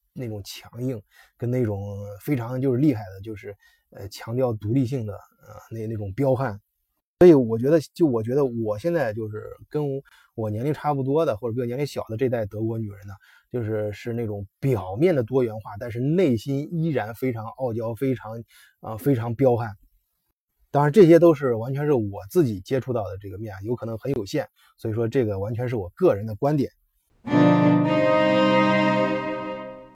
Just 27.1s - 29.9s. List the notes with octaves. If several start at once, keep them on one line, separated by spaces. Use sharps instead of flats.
B2 D3 F3 D4 D#4
C3 G3 D#4 C5